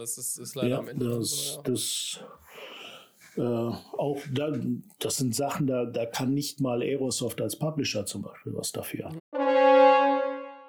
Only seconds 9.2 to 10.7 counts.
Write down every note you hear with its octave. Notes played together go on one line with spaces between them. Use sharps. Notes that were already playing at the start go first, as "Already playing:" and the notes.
C#4 C5